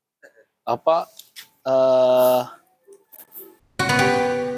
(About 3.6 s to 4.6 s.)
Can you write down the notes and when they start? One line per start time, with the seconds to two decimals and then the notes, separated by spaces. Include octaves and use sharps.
3.79 F#4
3.89 B3
3.99 G4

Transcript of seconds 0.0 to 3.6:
apa eh